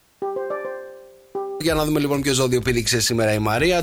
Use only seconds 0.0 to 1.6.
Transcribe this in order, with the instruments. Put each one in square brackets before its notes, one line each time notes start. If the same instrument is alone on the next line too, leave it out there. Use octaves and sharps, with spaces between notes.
[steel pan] G4
C5
D5
C5
G4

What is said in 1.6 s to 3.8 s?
Για να δούμε λοιπόν ποιο ζώδιο πήδηξε σήμερα η Μαρία.